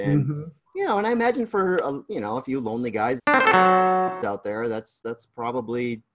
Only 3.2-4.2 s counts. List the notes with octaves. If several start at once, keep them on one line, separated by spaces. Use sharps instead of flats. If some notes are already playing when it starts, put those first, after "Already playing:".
D4
C4
C5
A4
F#3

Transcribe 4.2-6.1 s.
out there, that's that's probably